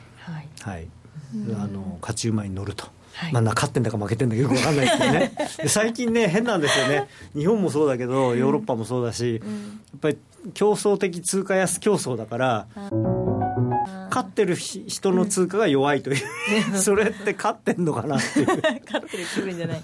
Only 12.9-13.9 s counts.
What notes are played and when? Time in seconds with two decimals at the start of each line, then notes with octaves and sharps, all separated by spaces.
12.91 A2
13.04 B1
13.27 G#1
13.41 F#5
13.56 B2
13.71 G#5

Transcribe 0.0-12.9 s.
はい、はい、あの勝ち馬に乗ると。はい、まあ、勝ってんだか負けてんだかよく分かんない ですけどね。最近ね変なんですよね。日本もそうだけどヨーロッパもそうだし、やっぱり競争的通貨安競争だから